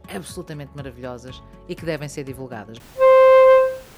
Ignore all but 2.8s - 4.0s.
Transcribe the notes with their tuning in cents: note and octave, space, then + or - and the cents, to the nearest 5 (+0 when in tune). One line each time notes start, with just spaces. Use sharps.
C5 +0